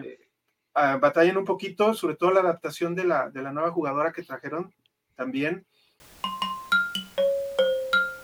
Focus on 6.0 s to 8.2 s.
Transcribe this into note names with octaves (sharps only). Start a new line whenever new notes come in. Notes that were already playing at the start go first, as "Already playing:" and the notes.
C6
C6
F6
F#7
C#5
C5
F6